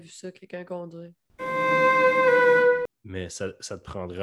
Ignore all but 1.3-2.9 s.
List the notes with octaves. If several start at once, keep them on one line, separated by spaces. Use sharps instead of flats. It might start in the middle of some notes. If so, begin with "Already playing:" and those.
C5
B4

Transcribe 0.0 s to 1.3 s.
vu ça, quelqu'un conduire.